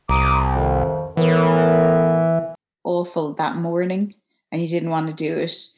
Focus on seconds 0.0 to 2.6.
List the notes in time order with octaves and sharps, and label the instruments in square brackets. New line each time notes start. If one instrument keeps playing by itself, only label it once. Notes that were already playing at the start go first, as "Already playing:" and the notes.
[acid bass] C2 [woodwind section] A#5 D6 D#6
[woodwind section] F2 D#3
[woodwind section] A2 B3 A#4 [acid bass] E3